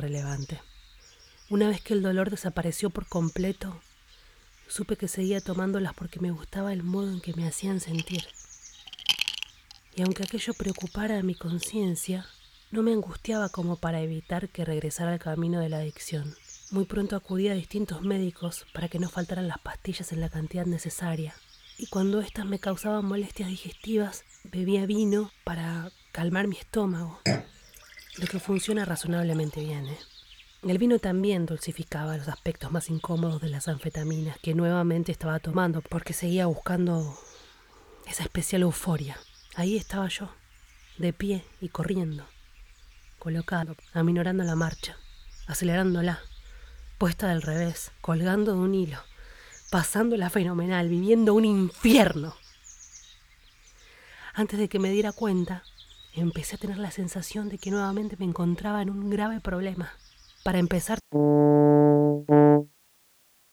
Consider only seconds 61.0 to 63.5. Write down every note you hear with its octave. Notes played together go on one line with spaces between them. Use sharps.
D3
D3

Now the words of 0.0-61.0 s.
relevante. Una vez que el dolor desapareció por completo, supe que seguía tomándolas porque me gustaba el modo en que me hacían sentir. Y aunque aquello preocupara a mi conciencia, no me angustiaba como para evitar que regresara al camino de la adicción. Muy pronto acudí a distintos médicos para que no faltaran las pastillas en la cantidad necesaria. Y cuando éstas me causaban molestias digestivas, bebía vino para calmar mi estómago lo que funciona razonablemente bien. ¿eh? El vino también dulcificaba los aspectos más incómodos de las anfetaminas que nuevamente estaba tomando porque seguía buscando esa especial euforia. Ahí estaba yo, de pie y corriendo, colocado, aminorando la marcha, acelerándola, puesta del revés, colgando de un hilo, pasándola fenomenal, viviendo un infierno. Antes de que me diera cuenta, empecé a tener la sensación de que nuevamente me encontraba en un grave problema. Para empezar